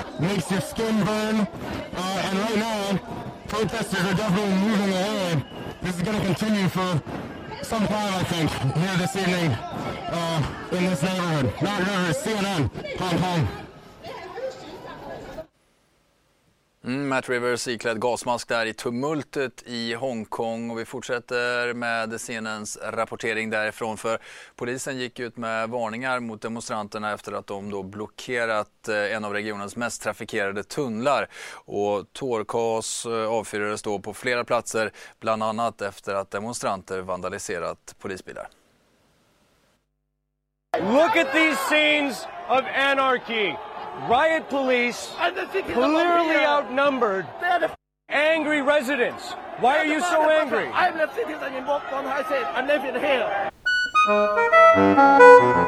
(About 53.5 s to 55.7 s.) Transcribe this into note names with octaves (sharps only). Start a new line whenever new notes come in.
F#6
D#6
G#3
A#4
E5
G2
C#4
B4
B2
F2